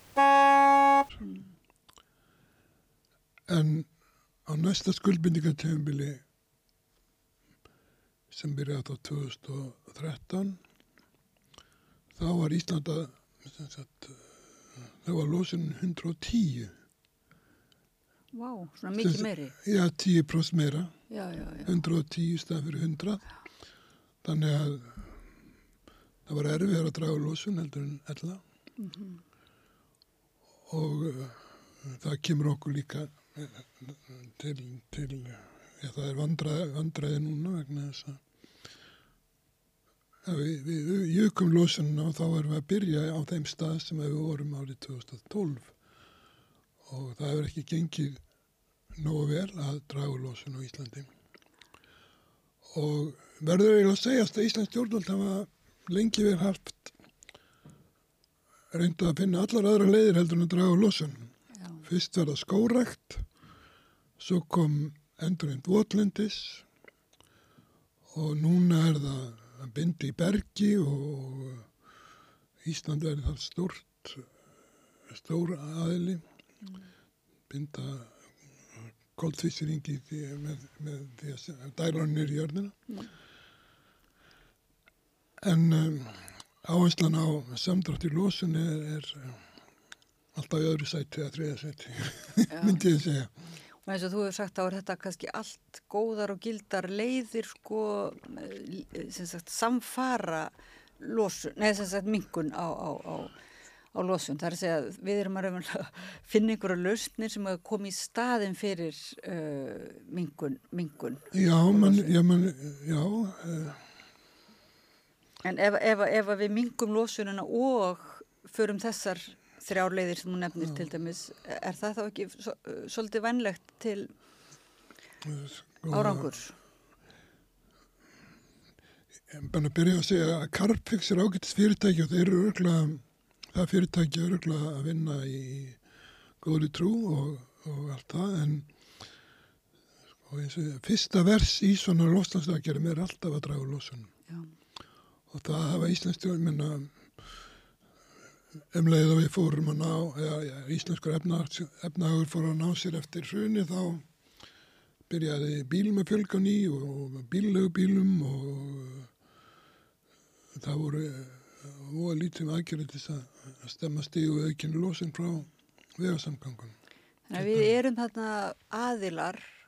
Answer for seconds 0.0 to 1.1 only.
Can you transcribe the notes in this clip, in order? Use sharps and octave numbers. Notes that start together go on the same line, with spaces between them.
C#4 C#5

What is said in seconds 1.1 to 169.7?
mm. en á næsta skuldbindingartefnbili sem byrjaði á 2013 þá var Íslanda sagt, þá var losun 110 Vá, wow, svona mikið meiri. Já, 10% meira. Já, já, já. 110 stað fyrir 100 þannig að það var erfið að draga lósun heldur en ella. Mm -hmm. og uh, það kemur okkur líka til, til já, það er vandraði, vandraði núna vegna þess að ja, við, við jökum lósunna og þá erum við að byrja á þeim stað sem við vorum árið 2012 og það hefur ekki gengið nógu vel að draga lósun á Íslandi og verður eiginlega að segjast að Íslands stjórnvöld hafa lengi verið haft reynda að finna allar aðra leiðir heldur en að draga lósun Já. fyrst verða skórekt svo kom endurinn votlendis og núna er það að bindi í bergi og Ísland verður það stort stór aðili mm. binda koldfísiringi með, með því að dæla hann nýri í jörnina mm. en um, áherslan á samdrátt í lósun er, er alltaf í öðru sæti eða þriða sæti myndi ég að segja og eins og þú hefur sagt þá er þetta kannski allt góðar og gildar leiðir sko sagt, samfara lósun, neða sem sagt mingun á, á, á á losun. Það er að segja við erum að finna einhverja lausnir sem að koma í staðin fyrir uh, mingun, mingun. Já, man, já, man, já. Uh. En ef, ef, ef við mingum losunina og förum þessar þrjárleiðir sem hún nefnir já. til dæmis, er það þá ekki svo, svolítið vennlegt til sko, árangur? Er bara byrja að segja að Carpix er ágættist fyrirtæki og þeir eru örgulega það fyrirtæki öruglega að vinna í góðri trú og, og allt það en sko, og fyrsta vers í svona loslandsdagjörðum er alltaf að draga losunum Já. og það hafa Íslandsstjórn minna umleið og við fórum að ná eða, ja, íslenskur efnagur fór að ná sér eftir hruni þá byrjaði bílum að fjölga ný og, og bíllegu bílum og það voru og lítið með aðgerði til að stemma stígu aukinu losin frá vegarsamgangun. Þannig að við erum þarna aðilar,